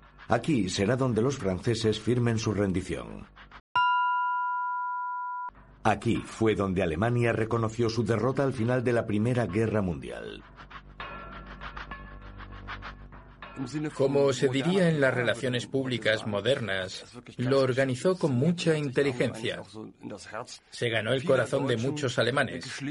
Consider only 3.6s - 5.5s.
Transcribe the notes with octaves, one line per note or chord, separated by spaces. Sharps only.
B5 F6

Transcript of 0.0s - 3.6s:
Aquí será donde los franceses firmen su rendición.